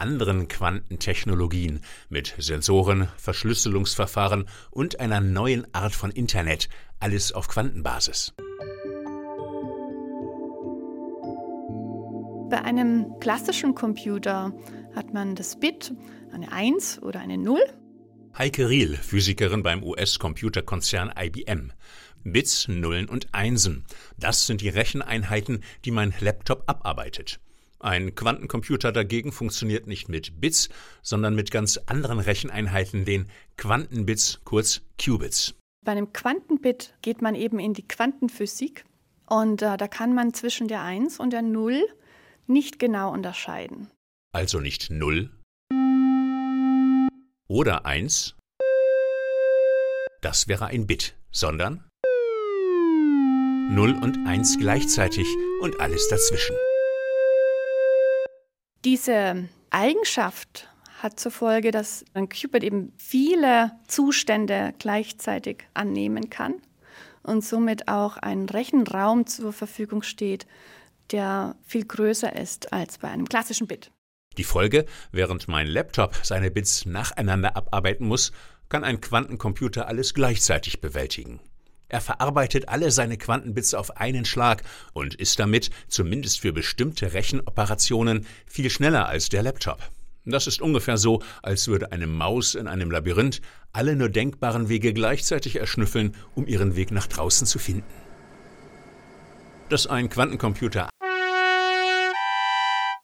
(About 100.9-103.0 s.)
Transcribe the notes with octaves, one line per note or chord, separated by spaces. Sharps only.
F#4
G5 A5 B5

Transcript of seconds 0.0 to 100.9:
anderen Quantentechnologien, mit Sensoren, Verschlüsselungsverfahren und einer neuen Art von Internet, alles auf Quantenbasis? Bei einem klassischen Computer hat man das Bit, eine 1 oder eine 0. Heike Riel, Physikerin beim US-Computerkonzern IBM. Bits, Nullen und Einsen. Das sind die Recheneinheiten, die mein Laptop abarbeitet. Ein Quantencomputer dagegen funktioniert nicht mit Bits, sondern mit ganz anderen Recheneinheiten, den Quantenbits, kurz Qubits. Bei einem Quantenbit geht man eben in die Quantenphysik und äh, da kann man zwischen der 1 und der 0 nicht genau unterscheiden also nicht 0 oder 1, das wäre ein Bit, sondern 0 und 1 gleichzeitig und alles dazwischen. Diese Eigenschaft hat zur Folge, dass ein Qubit eben viele Zustände gleichzeitig annehmen kann und somit auch ein Rechenraum zur Verfügung steht, der viel größer ist als bei einem klassischen Bit. Die Folge, während mein Laptop seine Bits nacheinander abarbeiten muss, kann ein Quantencomputer alles gleichzeitig bewältigen. Er verarbeitet alle seine Quantenbits auf einen Schlag und ist damit, zumindest für bestimmte Rechenoperationen, viel schneller als der Laptop. Das ist ungefähr so, als würde eine Maus in einem Labyrinth alle nur denkbaren Wege gleichzeitig erschnüffeln, um ihren Weg nach draußen zu finden. Dass ein Quantencomputer